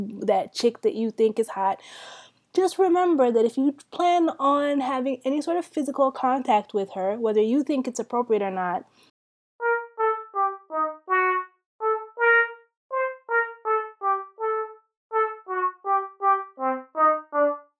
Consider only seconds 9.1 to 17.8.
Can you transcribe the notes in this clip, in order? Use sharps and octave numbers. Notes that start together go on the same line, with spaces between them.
A#4
A4
G4
D#4
F#4
A4
A#4
C5
A#4
A4
G4
A4
A4
F#4
G4
G4
C4
D#4
D4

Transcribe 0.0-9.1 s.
that chick that you think is hot, just remember that if you plan on having any sort of physical contact with her, whether you think it's appropriate or not,